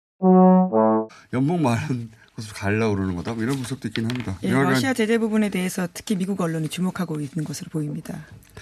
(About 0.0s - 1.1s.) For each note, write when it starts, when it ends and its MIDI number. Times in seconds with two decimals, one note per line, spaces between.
0.22 0.62 54
0.71 0.97 45